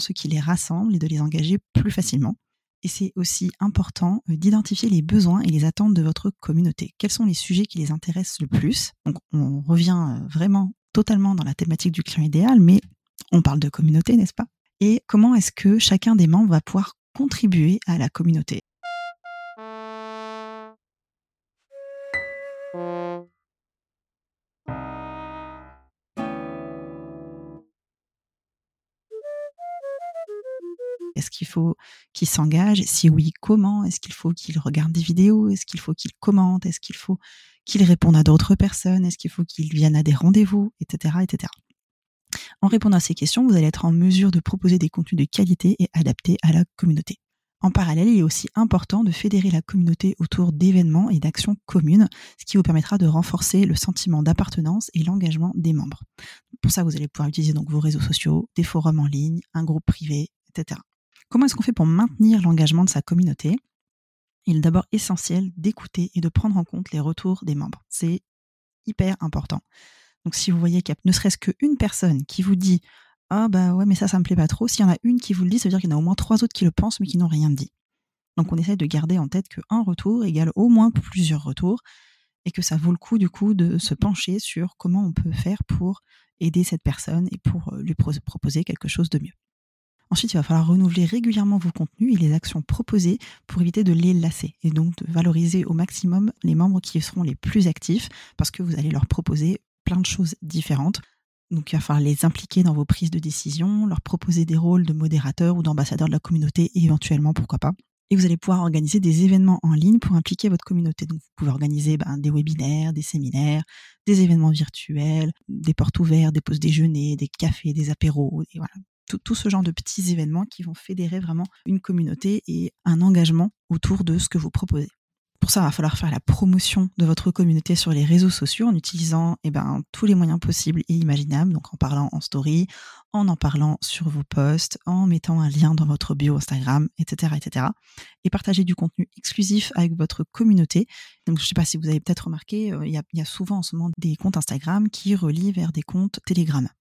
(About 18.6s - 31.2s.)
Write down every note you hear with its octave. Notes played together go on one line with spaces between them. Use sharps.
F5
F5
A3
C#5
B6
F3
C2 D#4
D2 E3 B3 C#4 B4 G5
A4
D5
F5
C#5
F5
E5
G#4
C5
F4
B4
F4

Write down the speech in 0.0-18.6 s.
ce qui les rassemble et de les engager plus facilement. Et c'est aussi important euh, d'identifier les besoins et les attentes de votre communauté. Quels sont les sujets qui les intéressent le plus? Donc on revient euh, vraiment totalement dans la thématique du client idéal, mais on parle de communauté, n'est-ce pas? Et comment est-ce que chacun des membres va pouvoir contribuer à la communauté?